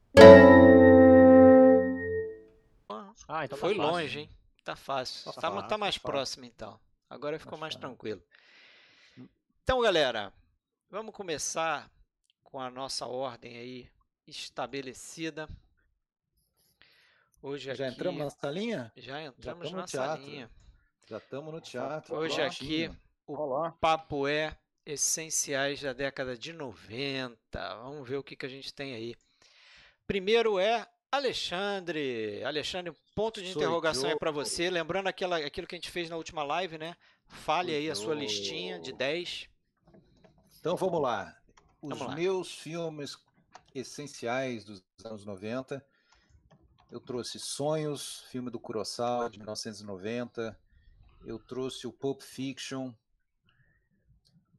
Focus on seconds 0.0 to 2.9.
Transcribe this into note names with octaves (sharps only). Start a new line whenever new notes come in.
F#2 C4 C#4 E4 A4 A#6